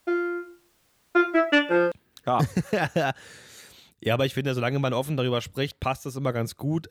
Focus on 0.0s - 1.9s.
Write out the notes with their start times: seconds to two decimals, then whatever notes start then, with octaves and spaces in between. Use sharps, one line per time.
0.07 F4
1.15 F4
1.34 E4
1.52 D4
1.70 F3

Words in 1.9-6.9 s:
ja, Ja, aber ich finde, solange man offen darüber spricht, passt das immer ganz gut.